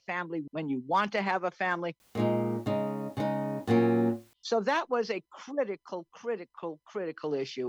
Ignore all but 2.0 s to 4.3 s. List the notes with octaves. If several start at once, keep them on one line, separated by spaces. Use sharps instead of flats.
A#2 G#3 D#4
C#3 G#3 D#4
C#3 G#3 D#4
A#2 F#3 A#3 C#4